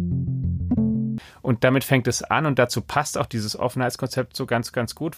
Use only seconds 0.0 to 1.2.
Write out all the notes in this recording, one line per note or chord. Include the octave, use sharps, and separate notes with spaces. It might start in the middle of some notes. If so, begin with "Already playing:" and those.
Already playing: F2 F3
C3
C3
F2
F2
B3
C3 A3
C3